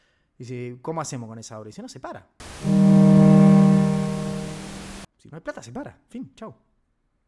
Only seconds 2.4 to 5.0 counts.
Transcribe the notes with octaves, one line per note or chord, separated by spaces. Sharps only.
D#3 G3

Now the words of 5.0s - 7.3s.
Si no hay plata, se para. Fin, chau.